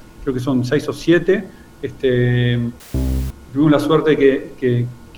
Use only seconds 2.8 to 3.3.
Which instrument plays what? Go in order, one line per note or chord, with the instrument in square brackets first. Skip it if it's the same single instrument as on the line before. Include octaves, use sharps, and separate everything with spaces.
[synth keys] C2